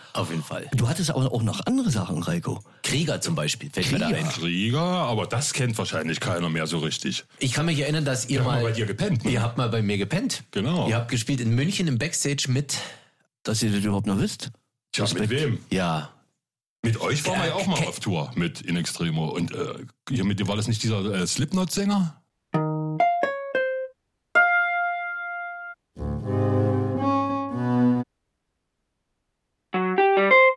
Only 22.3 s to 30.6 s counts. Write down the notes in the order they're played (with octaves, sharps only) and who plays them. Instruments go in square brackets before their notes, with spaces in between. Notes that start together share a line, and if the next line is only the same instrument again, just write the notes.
[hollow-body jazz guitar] D#3
F5
C#5
C5
[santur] F5
[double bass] A1 D2
G#2 C3
C#4
B2 B3
[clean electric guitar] F#3
G4
G3
C5